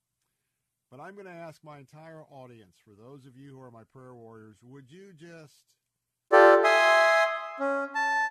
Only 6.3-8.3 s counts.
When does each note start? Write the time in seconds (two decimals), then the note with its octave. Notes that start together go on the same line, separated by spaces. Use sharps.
6.32 F4 G4 A4 D5
6.64 E5 G#5 C6 D#6
7.60 C#4
7.95 A5